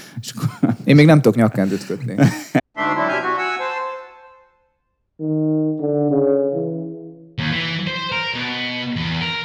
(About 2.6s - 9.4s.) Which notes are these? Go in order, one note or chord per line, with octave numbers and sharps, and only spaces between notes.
D2 G#2 A3 D4 E5 C6
F#3 C4 D4 E4
C3 E5 G#5 F6 G6
F#4
F#5 G#5 E6
C5 A5
D#3
D3
C#3
E3
D#2
E3
C5
A#4
B2
E2
A#4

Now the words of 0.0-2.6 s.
És akkor... Én még nem tudok nyakkendőt kötni.